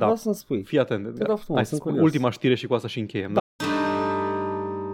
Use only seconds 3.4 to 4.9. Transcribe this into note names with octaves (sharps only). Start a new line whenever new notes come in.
G2 A3 D#4